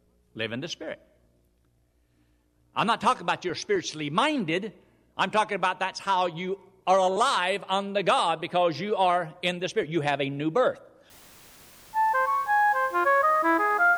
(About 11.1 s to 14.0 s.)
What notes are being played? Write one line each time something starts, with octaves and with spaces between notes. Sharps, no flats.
A5
C5
C#6
G#5
C5
F4
C#5
D#5
E4
G#4
F5